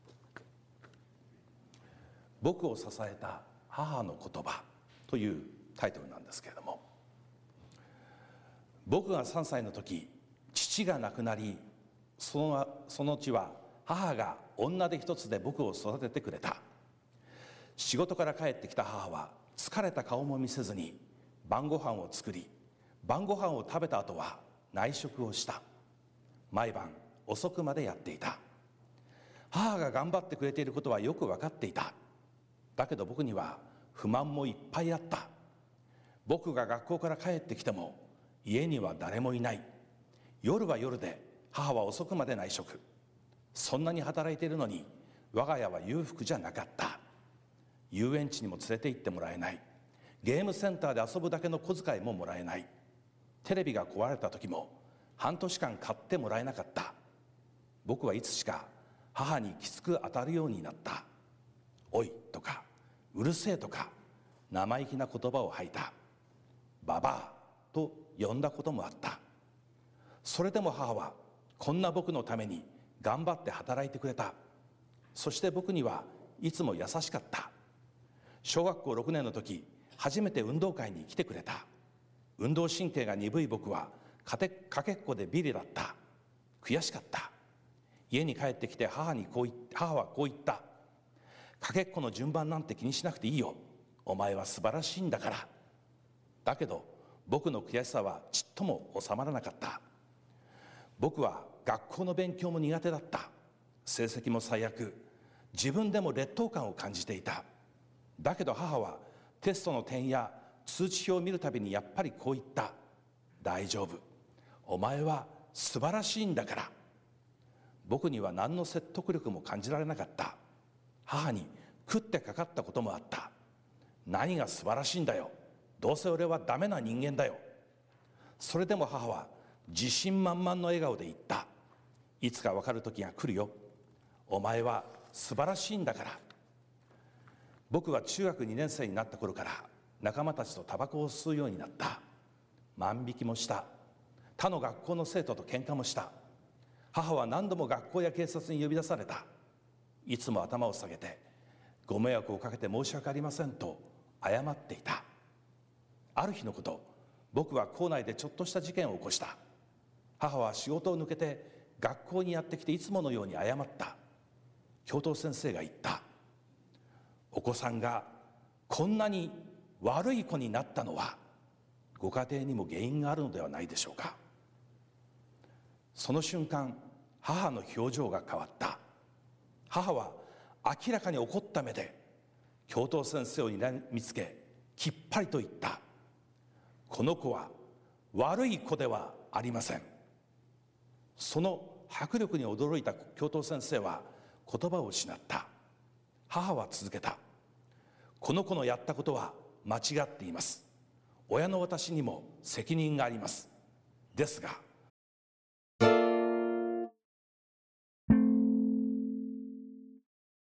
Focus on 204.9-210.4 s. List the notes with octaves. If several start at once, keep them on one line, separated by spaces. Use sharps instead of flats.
A#3 F4 A4 D5 E5
A3 C4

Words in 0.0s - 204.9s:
僕を支えた母の言葉というタイトルなんですけれども。僕が3歳の時 父が亡くなりそのその地は母が女手一つで僕を育ててくれた。仕事から帰ってきた母は疲れた顔も見せずに晩ご飯を作り晩ご飯を食べた後は内職をした。毎晩遅くまでやっていた。母が頑張ってくれていることはよく分かっていた。だけど僕には不満もいっぱいあった。僕が学校から帰ってきても家には誰もいない。夜は夜で母は遅くまで内職。そんなに働いているのに我が家は裕福じゃなかった。遊園地にも連れて行ってもらえない。ゲームセンターで遊ぶだけの小遣いももらえない。テレビが壊れた時も半年間買ってもらえなかった。僕はいつしか母にきつく当たるようになった「おい」とか「うるせえ」とか生意気な言葉を吐いた「ババア」と呼んだこともあった。それでも母はこんな僕のために頑張って働いてくれた。そして僕にはいつも優しかった。小学校6年の時 初めて運動会に来てくれた。運動神経が鈍い僕はかけっこでビリだった。悔しかった。家に帰ってきて母にこう母はこう言った。かけっこの順番なんて気にしなくていいよ。お前は素晴らしいんだから。だけど僕の悔しさはちっとも収まらなかった。僕は学校の勉強も苦手だった。成績も最悪。自分でも劣等感を感じていた。だけど母はテストの点や通知表を見るたびにやっぱりこう言った。大丈夫。お前は素晴らしいんだから。僕には何の説得力も感じられなかった。母に食ってかかったこともあった。何が素晴らしいんだよ。どうせ俺はダメな人間だよ。それでも母は自信満々の笑顔で言った。いつか分かる時が来るよ。お前は素晴らしいんだから。僕は中学2年生になった頃から 仲間たちとタバコを吸うようになった。万引きもした。他の学校の生徒と喧嘩もした。母は何度も学校や警察に呼び出された。いつも頭を下げてご迷惑をかけて申し訳ありませんと謝っていた。ある日のこと僕は校内でちょっとした事件を起こした。母は仕事を抜けて学校にやってきていつものように謝った。教頭先生が言った。お子さんがこんなに悪い子になったのはご家庭にも原因があるのではないでしょうか。その瞬間母の表情が変わった。母は明らかに怒った目で教頭先生をにらみつけきっぱりと言った。この子は悪い子ではありません。その迫力に驚いた教頭先生は言葉を失った。母は続けた。この子のやったことは間違っています。親の私にも責任があります。ですが